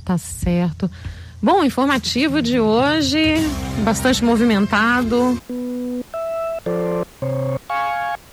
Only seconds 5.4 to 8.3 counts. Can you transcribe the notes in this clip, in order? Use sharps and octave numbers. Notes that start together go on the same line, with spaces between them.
B3
E5
F3 A4 C5 D5
C3 C5 C#5
F5 G#5 C#6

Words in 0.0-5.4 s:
Tá certo. Bom, informativo de hoje, bastante movimentado.